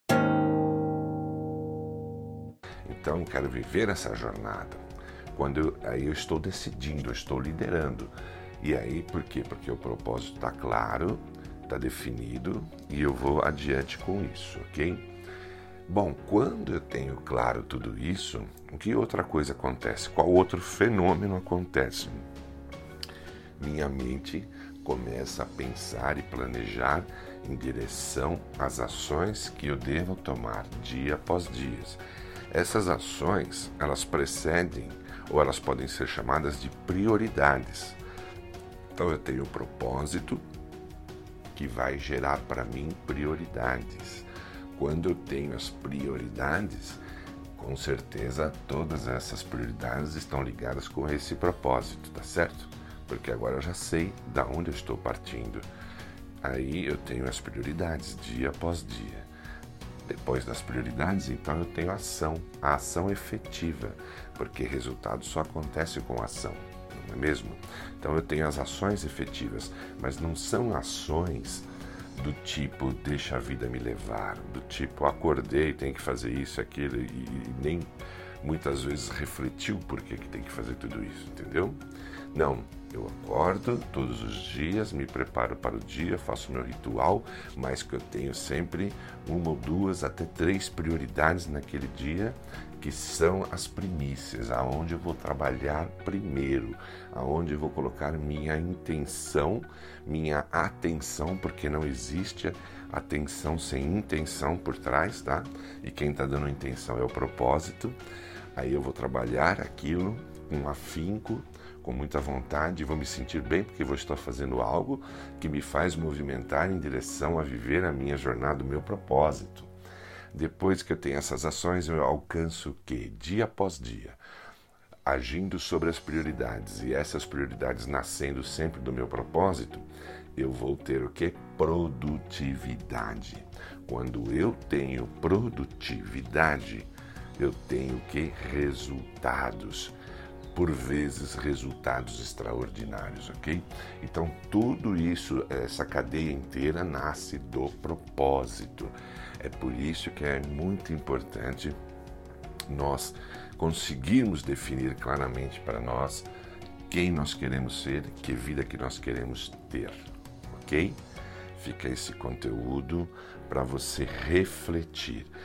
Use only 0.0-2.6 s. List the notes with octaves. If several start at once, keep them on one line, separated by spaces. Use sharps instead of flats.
D#2 G#2 D#3 C#4